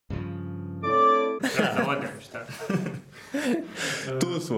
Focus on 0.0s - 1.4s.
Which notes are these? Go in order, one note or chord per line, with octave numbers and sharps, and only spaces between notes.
G2 C#3 F3
A3 C4 D4 E4 C#5 D5 D6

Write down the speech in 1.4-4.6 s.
treba da odem, šta? tu smo.